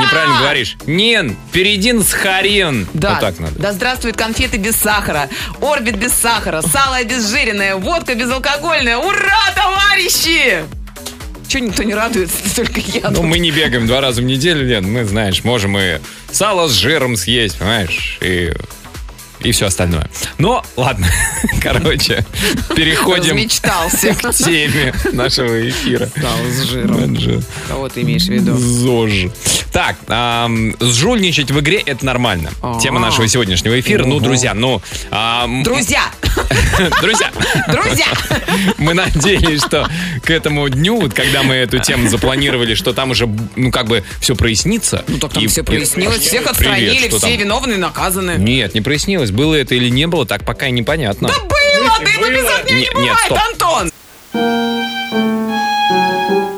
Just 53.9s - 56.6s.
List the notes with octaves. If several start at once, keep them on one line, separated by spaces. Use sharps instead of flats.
A#3 G5
A3
G#5
F#3
F#3
G3